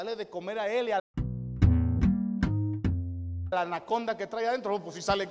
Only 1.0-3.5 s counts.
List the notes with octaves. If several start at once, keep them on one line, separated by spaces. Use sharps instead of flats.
B1
E2 A2
G3 A#3
G#2 D#4
F2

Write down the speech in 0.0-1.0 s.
darle de comer a él y a